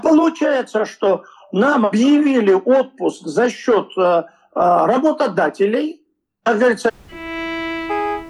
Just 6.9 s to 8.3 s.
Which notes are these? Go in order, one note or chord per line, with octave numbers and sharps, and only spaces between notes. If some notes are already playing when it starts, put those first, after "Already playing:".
E4
G#4